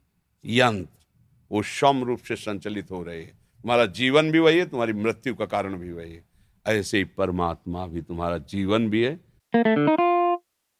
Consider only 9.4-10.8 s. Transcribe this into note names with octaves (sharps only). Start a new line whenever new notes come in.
A#3
A3
D3
D#4
F4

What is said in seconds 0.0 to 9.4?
यंत्र, वो सम रूप से संचलित हो रहे हैं। तुम्हारा जीवन भी वही है, तुम्हारी मृत्यु का कारण भी वही है। ऐसे ही परमात्मा भी तुम्हारा जीवन भी है